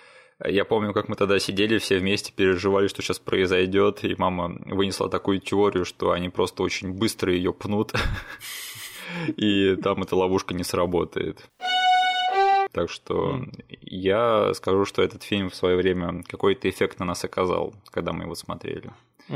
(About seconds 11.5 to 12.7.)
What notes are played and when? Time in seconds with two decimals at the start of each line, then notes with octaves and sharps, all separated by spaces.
11.63 F#5
12.33 G4